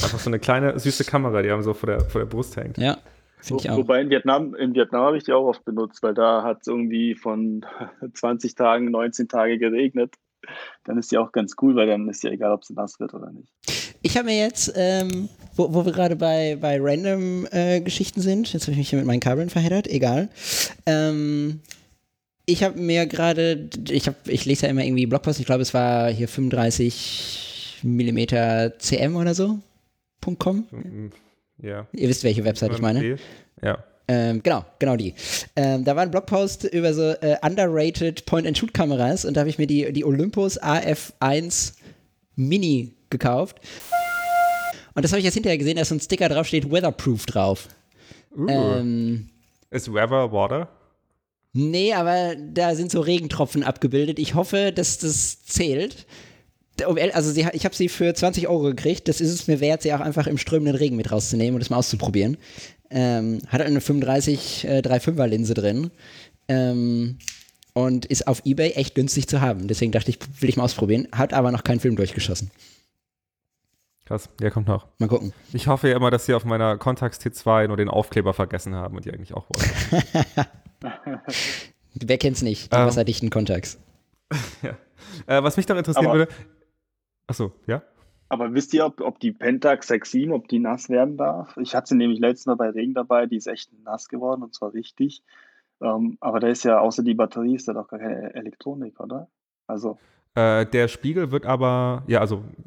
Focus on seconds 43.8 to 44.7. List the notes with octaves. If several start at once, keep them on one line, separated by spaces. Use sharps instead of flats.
F5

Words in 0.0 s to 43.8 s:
Einfach so eine kleine, süße Kamera, die haben so vor der, vor der Brust hängt. ja, finde ich Wo- auch. Wobei in Vietnam, in Vietnam habe ich die auch oft benutzt, weil da hat es irgendwie von 20 Tagen 19 Tage geregnet. Dann ist die auch ganz cool, weil dann ist ja egal, ob sie nass wird oder nicht. Ich habe mir jetzt, ähm, wo, wo wir gerade bei, bei random äh, Geschichten sind, jetzt habe ich mich hier mit meinen Kabeln verheddert, egal. Ähm, ich habe mir gerade, ich, hab, ich lese ja immer irgendwie Blogpost, ich glaube, es war hier 35 Millimeter CM oder so. .com. Ja. Ihr wisst, welche Website ich meine. Ja. Ähm, genau, genau die. Ähm, da war ein Blogpost über so äh, underrated Point-and-Shoot-Kameras und da habe ich mir die, die Olympus AF1 Mini gekauft.